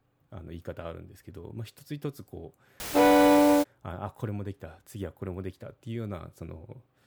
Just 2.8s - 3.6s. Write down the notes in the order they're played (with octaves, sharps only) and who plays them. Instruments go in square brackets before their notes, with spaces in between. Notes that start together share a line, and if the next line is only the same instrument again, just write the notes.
[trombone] D4 [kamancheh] B4 F#5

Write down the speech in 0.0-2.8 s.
あの言い方あるんですけど、まあ、一つ一つこう